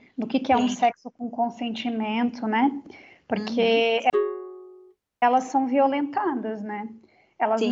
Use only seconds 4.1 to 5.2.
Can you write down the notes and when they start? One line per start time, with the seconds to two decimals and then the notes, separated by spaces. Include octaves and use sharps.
4.13 F#4 G#4 C#5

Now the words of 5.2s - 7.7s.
elas são violentadas, né? Elas Sim.